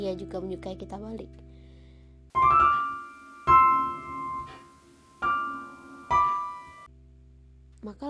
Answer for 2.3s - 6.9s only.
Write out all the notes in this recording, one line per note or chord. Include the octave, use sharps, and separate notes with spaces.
C6
D6
E6
D6 F6
C6 E6
D6 F6
B5 D6